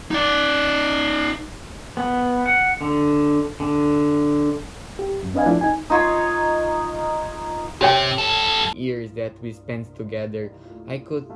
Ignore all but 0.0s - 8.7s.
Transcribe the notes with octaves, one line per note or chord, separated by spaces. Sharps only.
D#4 D5
B3
F#5
D3
D3
G4
F#2
C4 D4 B4 D#5 F5 G#5
F3 A3 D4 E4 F4
C2 D#4 G#5
D#4 F4 C#5 C6
C3 G4 C#5 G5
G3 A4